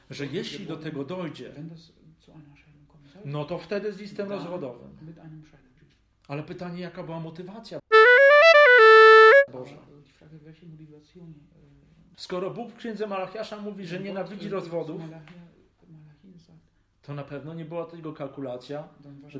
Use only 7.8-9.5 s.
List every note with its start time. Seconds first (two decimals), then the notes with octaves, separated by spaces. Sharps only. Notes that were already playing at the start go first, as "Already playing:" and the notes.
7.92 A4
8.05 B4
8.18 C#5
8.30 D5
8.42 E5
8.54 D5
8.66 B4
8.78 A4
9.32 C#5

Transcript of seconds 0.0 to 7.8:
że jeśli do tego dojdzie, no to wtedy z listem rozwodowym. Ale pytanie, jaka była motywacja